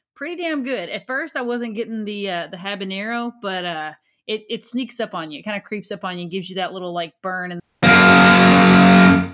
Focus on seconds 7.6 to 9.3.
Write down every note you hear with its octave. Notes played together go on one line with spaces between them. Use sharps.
F#2 A#3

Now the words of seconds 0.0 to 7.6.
Pretty damn good. At first, I wasn't getting the uh, the habanero, but uh, it it sneaks up on you. It kind of creeps up on you and gives you that little like burn in